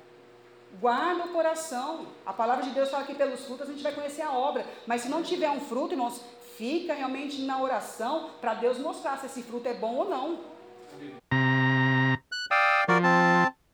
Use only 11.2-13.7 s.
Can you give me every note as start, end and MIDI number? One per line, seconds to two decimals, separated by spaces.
11.32 12.15 48
11.32 12.15 82
12.32 12.46 90
12.51 12.84 74
12.51 12.84 77
12.51 12.84 79
12.51 12.81 87
12.51 12.81 88
12.88 13.44 53
12.88 12.98 66
12.88 12.98 70
12.88 12.98 74
13.03 13.47 60
13.03 13.47 81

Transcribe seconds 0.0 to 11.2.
Guarda o coração. A palavra de Deus fala que pelos frutos a gente vai conhecer a obra. Mas se não tiver um fruto, irmãos, fica realmente na oração para Deus mostrar se esse fruto é bom ou não.